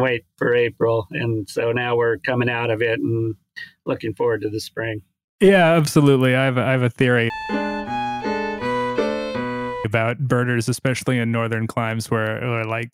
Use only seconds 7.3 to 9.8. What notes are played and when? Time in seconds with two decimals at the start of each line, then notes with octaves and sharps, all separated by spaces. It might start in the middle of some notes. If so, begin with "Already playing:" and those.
Already playing: A5
7.49 G#3 D4
7.86 B2 G#5
8.23 G#3 D4 A4
8.61 B2 B4
8.97 A3 D4 A4 C5 D5
9.34 B2 B4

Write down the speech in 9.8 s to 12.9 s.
about birders, especially in northern climes, where, like